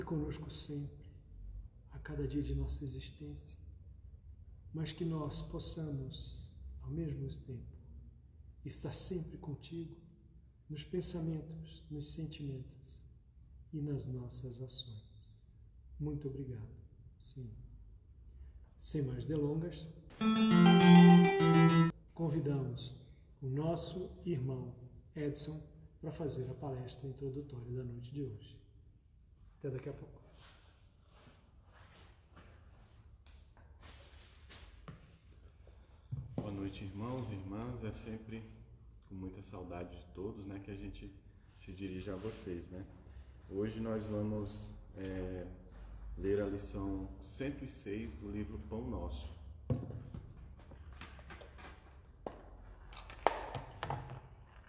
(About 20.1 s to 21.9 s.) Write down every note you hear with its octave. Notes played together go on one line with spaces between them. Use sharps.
A3
A3
F3
G4
F3
G4
G4
G4
E3
E3
E3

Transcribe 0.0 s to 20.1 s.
conosco sempre, a cada dia de nossa existência, mas que nós possamos, ao mesmo tempo, estar sempre contigo nos pensamentos, nos sentimentos e nas nossas ações. Muito obrigado, Senhor. Sem mais delongas,